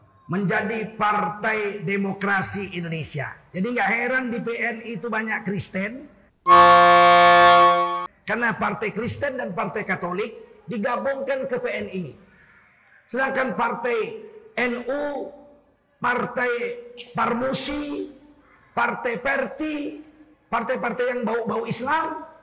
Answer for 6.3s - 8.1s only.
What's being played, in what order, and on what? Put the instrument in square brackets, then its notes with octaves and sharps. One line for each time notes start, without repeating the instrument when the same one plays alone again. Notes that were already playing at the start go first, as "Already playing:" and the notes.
[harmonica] F3 C#6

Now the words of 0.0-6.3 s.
menjadi Partai Demokrasi Indonesia. Jadi nggak heran di PNI itu banyak Kristen